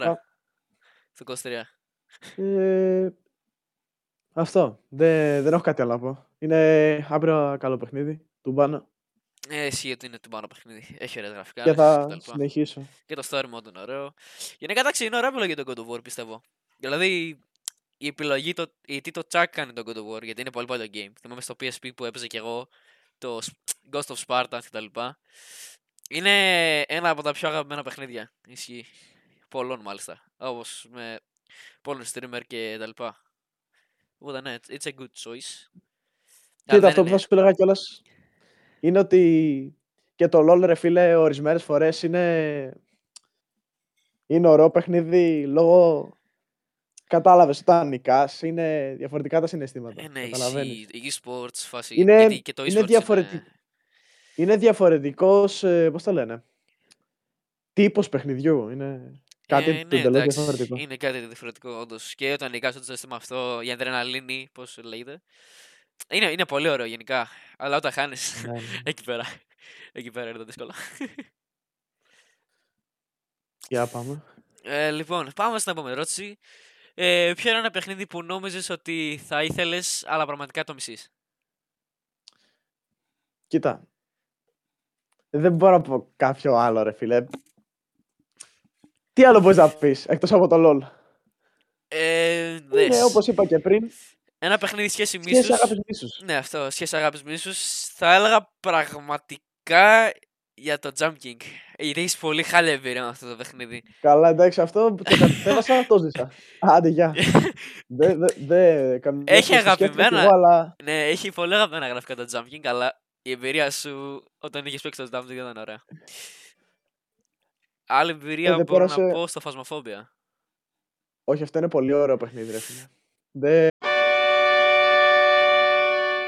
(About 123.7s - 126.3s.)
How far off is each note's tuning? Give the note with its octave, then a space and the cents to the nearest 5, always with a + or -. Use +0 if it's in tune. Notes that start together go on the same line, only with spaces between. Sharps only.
F#4 +0 D5 +0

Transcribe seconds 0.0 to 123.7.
προείπα. Στο 23. Ε, αυτό. Δεν, δεν έχω κάτι άλλο να πω. Είναι αύριο καλό παιχνίδι. Του μπάνω. Ε, εσύ ότι είναι του πάνω παιχνίδι. Έχει ωραία γραφικά. Και θα κτλ. συνεχίσω. Και το story mode είναι ωραίο. Γενικά εντάξει είναι ωραία επιλογή το God of War πιστεύω. Δηλαδή η επιλογή, το, η, τι το τσακ κάνει το God of War γιατί είναι πολύ παλιό game. Θυμάμαι στο PSP που έπαιζε και εγώ το Sp- Ghost of Sparta κτλ. Είναι ένα από τα πιο αγαπημένα παιχνίδια. Ισχύει. Πολλών μάλιστα. Όπως με πολλών streamer και τα λοιπά. Οπότε ναι, it's- it's a good choice. Αλλά Κοίτα, δεν αυτό που είναι- θα σου έλεγα κιόλας; Είναι ότι και το LOL, ρε φίλε, ορισμένες φορές είναι. Είναι ωραίο παιχνίδι λόγω. Κατάλαβες, όταν νικάς είναι διαφορετικά τα συναισθήματα. Ε, ναι, καταλαβαίνεις. ισχύει. Η e-sports φάση. Είναι- γιατί και το είναι e-sports διαφορετικ- Είναι διαφορετικός, ε, πώς το λένε, τύπος παιχνιδιού. Είναι κάτι Ε, το ναι, εντελώς εντάξει, διαφορετικό. Είναι κάτι διαφορετικό, όντως. Και όταν νικάς το σύστημα αυτό, η αδρεναλίνη, πώς λέγεται. Είναι, είναι πολύ ωραίο γενικά. Αλλά όταν χάνεις, Ναι, ναι. εκεί πέρα. Εκεί πέρα είναι το δύσκολο. Για πάμε. Ε, λοιπόν, πάμε στην επόμενη ερώτηση. Ε, ποιο είναι ένα παιχνίδι που νόμιζες ότι θα ήθελες, αλλά πραγματικά το μισείς; Κοίτα. Δεν μπορώ να πω κάποιο άλλο, ρε φίλε. Τι άλλο μπορείς να πεις, εκτός από το LOL; Ε, Είναι, δες. όπως είπα και πριν, Ένα παιχνίδι σχέση σχέση μίσους. αγάπης μίσους. Ναι, αυτό. Σχέση αγάπης μίσους. Θα έλεγα πραγματικά για το Jump King. Γιατί έχεις πολύ χάλια εμπειρία με αυτό το παιχνίδι. Καλά, εντάξει, αυτό το κατέβασα, αυτό ζήσα. Άντε, γεια. Δε, δε, δε, καμιά Έχει φορά το σκέφτηκα κι αγαπημένα- Εγώ, αλλά Ναι, έχει πολύ αγαπημένα γραφικά το Jump King, αλλά η εμπειρία σου όταν είχες παίξει το Jump King δεν ήταν ωραία. Άλλη εμπειρία Ε, δεν μπορώ να πέρασε- πω στο Φασμοφόμπια. Όχι, αυτό είναι πολύ ωραίο παιχνίδι, ρε φίλε.